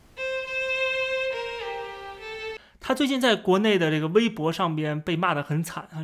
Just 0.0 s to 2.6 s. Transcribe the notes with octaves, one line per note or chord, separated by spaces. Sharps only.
C5
C5
A#4
G4
A4